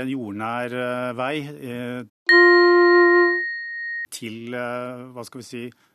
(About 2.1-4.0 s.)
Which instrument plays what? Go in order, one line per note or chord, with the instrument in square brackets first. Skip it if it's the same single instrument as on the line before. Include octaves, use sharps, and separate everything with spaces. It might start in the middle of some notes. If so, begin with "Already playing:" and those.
[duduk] F4 [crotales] A#6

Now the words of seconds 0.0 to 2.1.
en jordnær vei